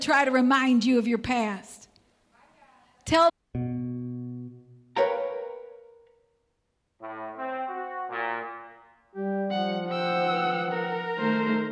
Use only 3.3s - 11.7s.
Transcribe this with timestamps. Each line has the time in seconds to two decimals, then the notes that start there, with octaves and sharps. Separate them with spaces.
3.55 B2
4.96 A#4 B4 C#5 F5 G5 A#5
7.00 A2
7.36 C4
7.69 F#4
8.09 A#2
9.15 G3 G4
9.50 F3 F#5
9.89 C5 F#5 G5 E6
10.31 B4
10.70 A#4
11.19 D#3 A3 C5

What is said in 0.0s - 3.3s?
try to remind you of your past. Tell